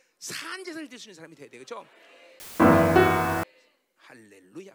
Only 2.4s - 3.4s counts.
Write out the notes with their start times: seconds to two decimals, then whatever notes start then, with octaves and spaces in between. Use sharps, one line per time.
2.60 G#1 F#2 E3 E4
2.96 F#4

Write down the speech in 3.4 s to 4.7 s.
할렐루야.